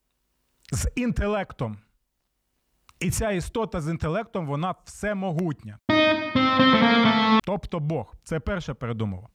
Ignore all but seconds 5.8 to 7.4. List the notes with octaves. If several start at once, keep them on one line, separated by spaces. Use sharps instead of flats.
D#4
C4
C4
A3
A#3
A3